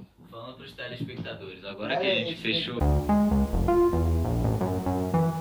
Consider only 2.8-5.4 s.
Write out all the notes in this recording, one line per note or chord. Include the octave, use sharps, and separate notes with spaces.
D2
G#3
C#2
F1
F4
E2
A#1
A1
F#2
F#2
E3